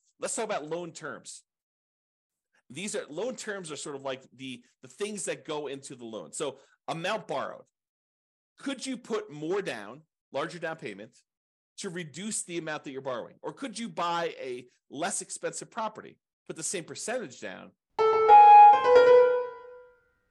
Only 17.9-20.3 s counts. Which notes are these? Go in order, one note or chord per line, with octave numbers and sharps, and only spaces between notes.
A4
A4
A#4 G#5
C5
B4
A#4
B4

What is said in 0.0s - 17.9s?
Let's talk about loan terms. These are loan terms are sort of like the, the things that go into the loan. So amount borrowed. Could you put more down, larger down payment, to reduce the amount that you're borrowing? Or could you buy a less expensive property, put the same percentage down,